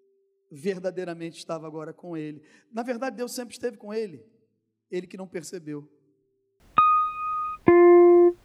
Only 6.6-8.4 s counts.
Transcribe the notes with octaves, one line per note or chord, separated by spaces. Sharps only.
D#6
F4